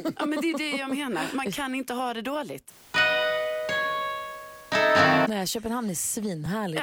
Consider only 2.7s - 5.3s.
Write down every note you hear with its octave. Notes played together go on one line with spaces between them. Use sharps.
B4 D#5 F#5
C#5
D#4 E4 A4
D#3 F3 F#3 C4 E4